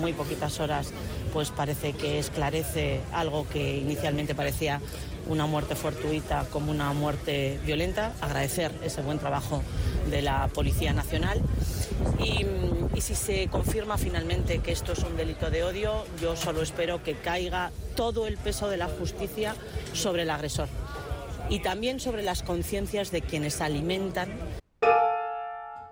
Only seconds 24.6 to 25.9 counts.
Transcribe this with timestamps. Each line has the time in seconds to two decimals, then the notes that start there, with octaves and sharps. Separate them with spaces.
24.82 A4 F5 G#5 D6 D#7